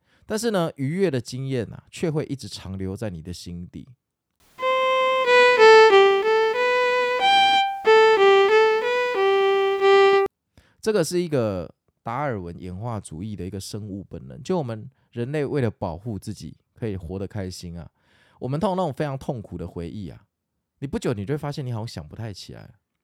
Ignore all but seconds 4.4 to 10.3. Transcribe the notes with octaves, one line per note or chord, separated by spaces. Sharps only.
C5
B4
A4
G4
A4
B4
G5
A4
G4
A4
B4
G4
G4